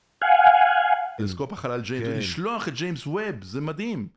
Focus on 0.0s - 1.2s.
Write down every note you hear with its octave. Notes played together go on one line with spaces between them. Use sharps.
F5 F#5 G#5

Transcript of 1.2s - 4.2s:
טלסקופ החלל ג'יימס, כן. לשלוח את ג'יימס ווב, זה מדהים.